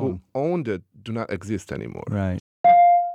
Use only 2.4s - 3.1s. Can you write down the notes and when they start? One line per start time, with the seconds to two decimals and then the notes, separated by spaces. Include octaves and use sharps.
2.64 F5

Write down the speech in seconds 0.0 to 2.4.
who own? owned it do not exist anymore. Right.